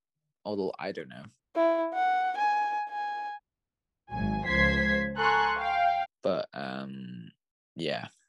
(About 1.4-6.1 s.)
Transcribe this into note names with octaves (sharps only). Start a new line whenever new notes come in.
E4
F#5
G#5
G#5
G#1 F#3 G#5
C#2 F3 C5 G#6 B6 C7
A4 G#5 A#5 C6 C#6 F#6
F5 G5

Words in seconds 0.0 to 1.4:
Although I don't know.